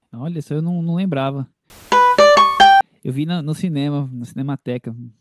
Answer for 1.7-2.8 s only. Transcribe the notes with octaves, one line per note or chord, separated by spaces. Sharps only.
B4
D5
C#6
G5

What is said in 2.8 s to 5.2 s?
Eu vi no, no cinema, na Cinemateca